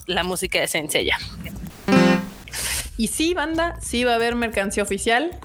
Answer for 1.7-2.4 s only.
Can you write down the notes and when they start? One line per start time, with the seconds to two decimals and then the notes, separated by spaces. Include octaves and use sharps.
1.88 G3
1.92 C4
1.96 F3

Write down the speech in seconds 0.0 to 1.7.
la música de Senseiya.